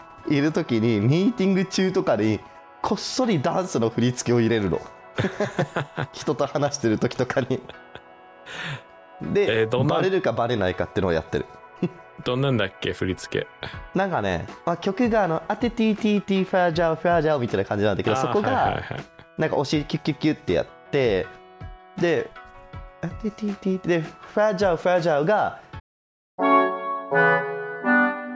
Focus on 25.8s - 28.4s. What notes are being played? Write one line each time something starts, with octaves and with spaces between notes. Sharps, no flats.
F#3 A3 C#4 F#4 C#5
C#3 E3 B3
G3 B3 D4